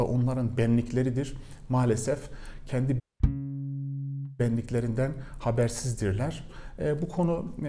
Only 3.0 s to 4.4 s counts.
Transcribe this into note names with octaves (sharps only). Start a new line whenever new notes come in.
C#3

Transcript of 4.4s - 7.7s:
benliklerinden habersizdirler. E, bu konu